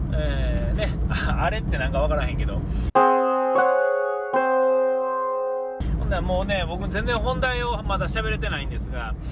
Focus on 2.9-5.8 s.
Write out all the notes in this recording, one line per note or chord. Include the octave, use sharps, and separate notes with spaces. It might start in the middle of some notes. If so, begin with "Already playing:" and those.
C4 G#4 F#5
C#5 F#5
C4 C5